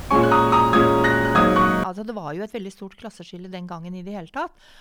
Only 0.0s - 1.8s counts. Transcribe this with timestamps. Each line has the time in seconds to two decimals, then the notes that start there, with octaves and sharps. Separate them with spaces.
0.11 A#2 G#3 C#4 G#5 C#6
0.23 F#6
0.31 A#5 D#6
0.52 A#5 D#6
0.73 A#2 G#3 C#4 D#6 G#6
1.04 F#6 A#6
1.25 F#6
1.35 G#2 F#3 A#3 D#6 G#6
1.56 C#6 F#6